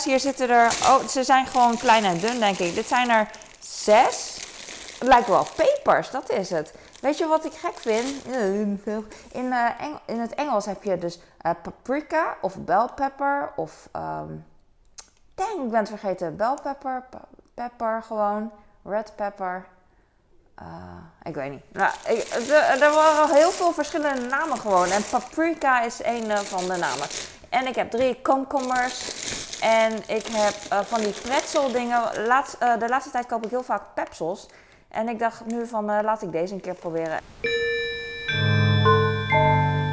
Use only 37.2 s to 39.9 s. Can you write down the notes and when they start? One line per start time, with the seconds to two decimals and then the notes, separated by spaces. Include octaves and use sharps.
37.44 A#4 A6 D7
38.28 G#2 D3 G6 D7
38.85 A4 C6 F#6
39.30 G1 D3 D#5 A5 C7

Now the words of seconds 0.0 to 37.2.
Hier zitten er... Oh, ze zijn gewoon klein en dun denk ik. Dit zijn er zes. Het lijkt wel pepers, dat is het. Weet je wat ik gek vind? In, uh, Eng in het Engels heb je dus uh, paprika of bell pepper of... Um, ik ben het vergeten. Bell pepper, pepper gewoon. Red pepper. Uh, ik weet niet. Nou, er waren heel veel verschillende namen gewoon. En paprika is een uh, van de namen. En ik heb drie komkommers. En ik heb uh, van die pretzel dingen. Laat, de laatste tijd koop ik heel vaak pepsels. En ik dacht nu van laat ik deze een keer proberen.